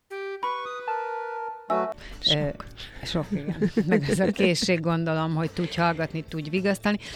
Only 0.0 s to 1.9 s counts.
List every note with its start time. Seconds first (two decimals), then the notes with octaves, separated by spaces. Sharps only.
0.10 G4
0.43 B4 B5 C#6
0.65 D#6
0.88 A#4 A5
1.70 F#3 A3 F#4 B4 E5 G#5 E6